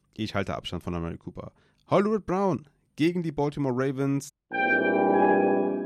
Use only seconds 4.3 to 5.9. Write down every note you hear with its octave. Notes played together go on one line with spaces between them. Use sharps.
A#1 G#2 E3 G3 C4 G5
G#5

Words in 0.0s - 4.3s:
ich halte Abstand von Amari Cooper. Hollywood Brown gegen die Baltimore Ravens.